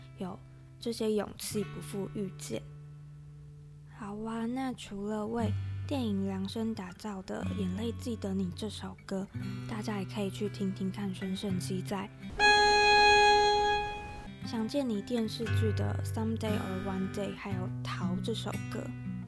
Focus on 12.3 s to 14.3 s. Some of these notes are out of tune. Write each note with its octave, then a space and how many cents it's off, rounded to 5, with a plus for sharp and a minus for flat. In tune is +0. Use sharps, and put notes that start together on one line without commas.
G#4 -5 G#5 +0